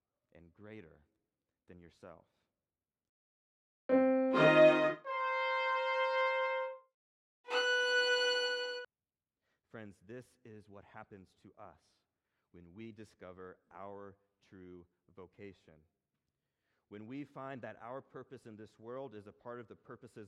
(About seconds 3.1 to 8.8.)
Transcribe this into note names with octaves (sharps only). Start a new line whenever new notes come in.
C4
D#3 F4 D#5
A#4 C5
B4 F#6